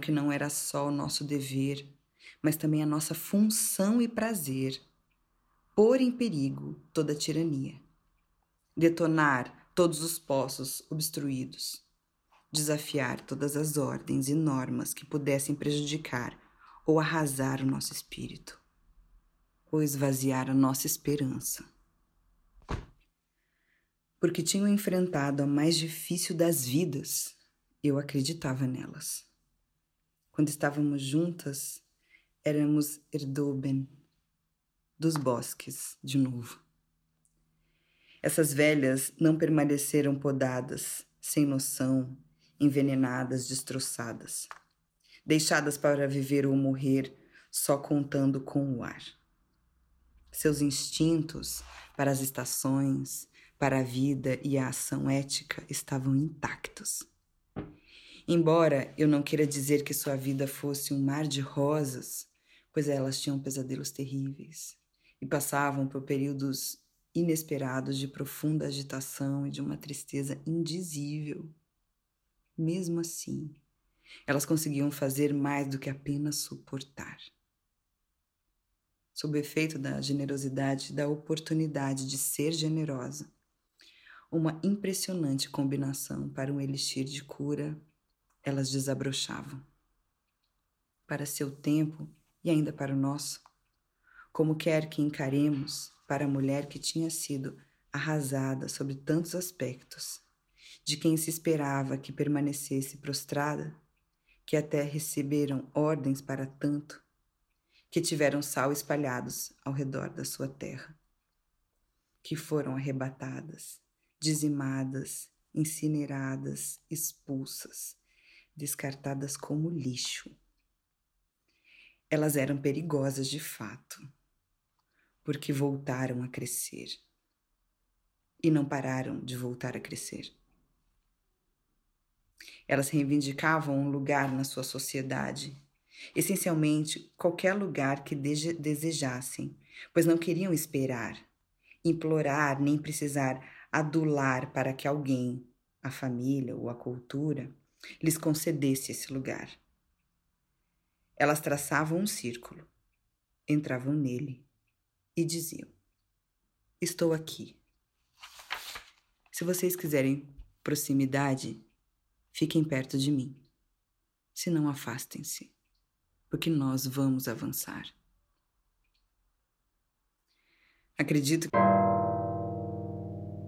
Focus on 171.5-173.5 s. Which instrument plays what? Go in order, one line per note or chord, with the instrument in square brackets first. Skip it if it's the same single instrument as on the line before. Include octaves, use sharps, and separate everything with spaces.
[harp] G2 A#2 D#3 E4 A#4 C6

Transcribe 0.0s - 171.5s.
que não era só o nosso dever, mas também a nossa função e prazer pôr em perigo toda a tirania, detonar todos os poços obstruídos, desafiar todas as ordens e normas que pudessem prejudicar ou arrasar o nosso espírito, ou esvaziar a nossa esperança porque tinham enfrentado a mais difícil das vidas, eu acreditava nelas. Quando estávamos juntas, éramos Erdoben, dos bosques, de novo. Essas velhas não permaneceram podadas, sem noção, envenenadas, destroçadas, deixadas para viver ou morrer só contando com o ar. Seus instintos para as estações, para a vida e a ação ética estavam intactos. Embora eu não queira dizer que sua vida fosse um mar de rosas, pois elas tinham pesadelos terríveis e passavam por períodos inesperados de profunda agitação e de uma tristeza indizível. Mesmo assim, elas conseguiam fazer mais do que apenas suportar. Sob o efeito da generosidade, da oportunidade de ser generosa, uma impressionante combinação para um elixir de cura, elas desabrochavam. Para seu tempo e ainda para o nosso, como quer que encaremos para a mulher que tinha sido arrasada sobre tantos aspectos, de quem se esperava que permanecesse prostrada, que até receberam ordens para tanto, que tiveram sal espalhados ao redor da sua terra, que foram arrebatadas dizimadas, incineradas, expulsas, descartadas como lixo. Elas eram perigosas de fato, porque voltaram a crescer. E não pararam de voltar a crescer. Elas reivindicavam um lugar na sua sociedade, essencialmente qualquer lugar que desejassem, pois não queriam esperar, implorar nem precisar adular para que alguém, a família ou a cultura, lhes concedesse esse lugar. Elas traçavam um círculo, entravam nele e diziam: Estou aqui. Se vocês quiserem proximidade, fiquem perto de mim. Se não, afastem-se, porque nós vamos avançar. Acredito